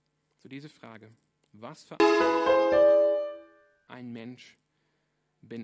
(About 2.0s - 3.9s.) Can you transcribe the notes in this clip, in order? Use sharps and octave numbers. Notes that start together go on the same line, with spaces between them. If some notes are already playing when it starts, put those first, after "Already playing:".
Already playing: E4 G#4
B4
C5
D5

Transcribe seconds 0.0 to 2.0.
zu dieser Frage, was für